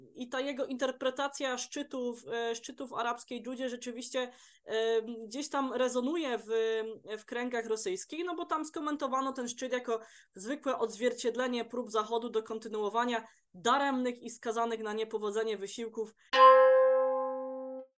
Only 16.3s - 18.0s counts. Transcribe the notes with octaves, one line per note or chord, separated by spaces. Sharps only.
C4 C5 G#5